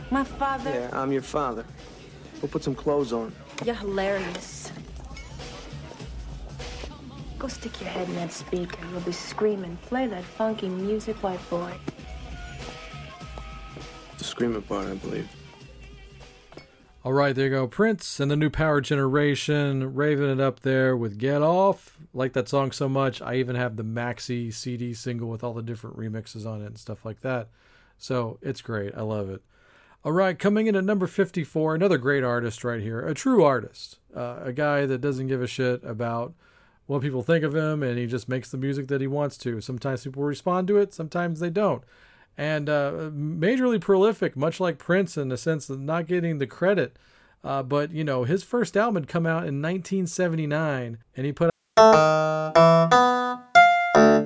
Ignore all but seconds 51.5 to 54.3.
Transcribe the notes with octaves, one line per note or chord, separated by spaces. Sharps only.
A3
D#3
E3
B3
F5
D2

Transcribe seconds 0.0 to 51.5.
My father? Yeah, I'm your father. We'll put some clothes on. You're hilarious. Go stick your head in that speaker. You'll be screaming. Play that funky music, white boy. The screaming part, I believe. All right, there you go. Prince and the New Power Generation, raving it up there with Get Off. Like that song so much. I even have the maxi CD single with all the different remixes on it and stuff like that. So it's great. I love it. All right, coming in at number 54, another great artist right here. A true artist. Uh, a guy that doesn't give a shit about what people think of him and he just makes the music that he wants to. Sometimes people respond to it, sometimes they don't and uh, majorly prolific, much like Prince in the sense of not getting the credit. Uh, but you know, his first album had come out in 1979, and he put